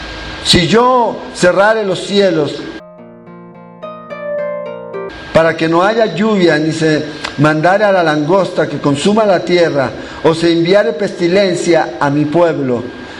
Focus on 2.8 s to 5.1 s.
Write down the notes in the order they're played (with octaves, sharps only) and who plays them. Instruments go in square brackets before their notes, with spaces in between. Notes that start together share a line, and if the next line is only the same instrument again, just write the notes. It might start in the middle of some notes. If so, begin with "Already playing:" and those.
Already playing: [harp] F3 D#5
A#2
F3
F3
A#2 D#5
F3 D5
F3 C5
A#2 A#4
F3 G4